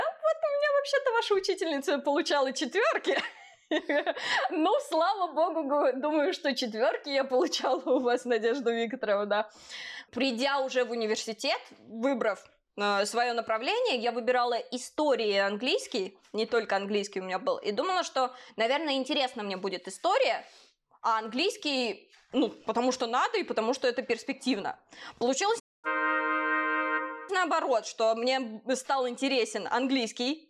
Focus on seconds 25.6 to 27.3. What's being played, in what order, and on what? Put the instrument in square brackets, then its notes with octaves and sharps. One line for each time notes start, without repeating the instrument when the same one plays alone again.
[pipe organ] D#4 A#4 C5